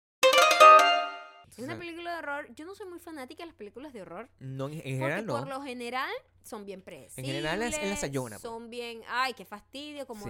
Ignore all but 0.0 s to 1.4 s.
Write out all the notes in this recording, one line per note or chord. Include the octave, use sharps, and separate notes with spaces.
C5
D5
F5
D#5
F5
D4 G4 D#5
F5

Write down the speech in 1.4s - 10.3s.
Es una película de horror. Yo no soy muy fanática de las películas de horror. No, en, en general no. por lo general son bien predecibles. general es- es la sayona, pues. Son bien, ay, qué fastidio, como Sí.